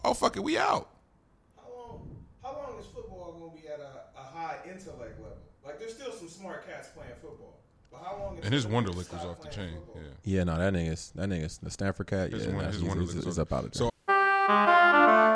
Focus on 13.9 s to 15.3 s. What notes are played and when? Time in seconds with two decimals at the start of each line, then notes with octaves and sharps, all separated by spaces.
14.09 G4
14.49 G#3
14.67 F4
14.93 D4
15.07 A3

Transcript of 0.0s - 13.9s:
Oh fuck it, we out. How long? How long is football going to be at a, a high intellect level? Like, there's still some smart cats playing football, but how long? And his until Wonderlic was off the chain. football? Yeah. yeah, no, that nigga's that nigga's the Stanford cat. His, yeah, one- nah, his he's, Wonderlic he's, was he's up out of So.